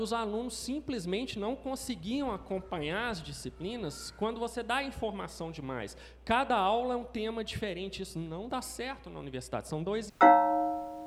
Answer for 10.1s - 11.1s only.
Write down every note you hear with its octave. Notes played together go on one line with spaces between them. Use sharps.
D#4 C#5 F5 A#5 E6